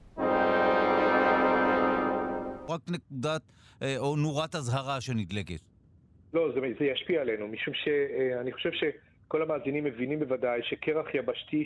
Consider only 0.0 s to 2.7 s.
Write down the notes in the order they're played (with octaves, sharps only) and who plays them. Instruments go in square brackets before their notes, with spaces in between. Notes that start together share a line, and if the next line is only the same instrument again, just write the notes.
[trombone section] B1 F2 G#2 G3 C4 D#4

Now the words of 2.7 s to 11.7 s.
רק נקודת, או נורת אזהרה שנדלקת? לא, זה, זה ישפיע עלינו, משום שאני חושב שכל המאזינים מבינים בוודאי שקרח יבשתי